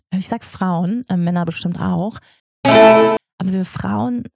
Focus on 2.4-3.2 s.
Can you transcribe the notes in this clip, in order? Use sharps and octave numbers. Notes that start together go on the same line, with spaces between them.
A3 C#4 E4 A4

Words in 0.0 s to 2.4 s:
Ich sage Frauen, äh, Männer bestimmt auch.